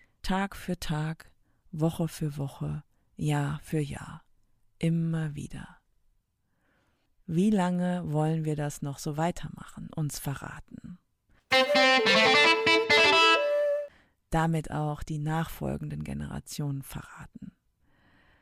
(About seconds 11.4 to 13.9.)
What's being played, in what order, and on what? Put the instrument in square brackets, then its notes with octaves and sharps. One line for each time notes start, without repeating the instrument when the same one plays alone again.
[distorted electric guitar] C4 [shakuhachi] C5
[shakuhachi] D5
[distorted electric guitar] C4
[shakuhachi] C5
A4
[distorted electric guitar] G3 [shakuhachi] C5
[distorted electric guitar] A3
[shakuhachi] C5
[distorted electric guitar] C4 [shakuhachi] A4
[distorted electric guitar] D4
E4
E4
[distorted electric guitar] D4 [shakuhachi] A4
[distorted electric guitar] E4
[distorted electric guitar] D4 [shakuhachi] G4
[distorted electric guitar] E4
[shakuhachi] A4
D5